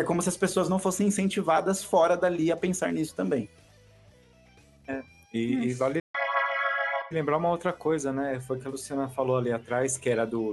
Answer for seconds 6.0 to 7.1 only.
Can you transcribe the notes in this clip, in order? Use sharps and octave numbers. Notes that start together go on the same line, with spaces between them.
C#5 E5 F5 G#5 B5 C#6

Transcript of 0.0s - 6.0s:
é como se as pessoas não fossem incentivadas fora dali a pensar nisso também. E, e, vale